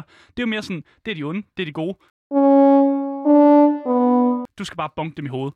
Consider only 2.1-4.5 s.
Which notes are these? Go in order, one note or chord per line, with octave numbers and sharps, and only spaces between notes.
C#4
D4
B3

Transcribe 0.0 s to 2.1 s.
Det er jo mere sådan, det er de onde, det er de gode.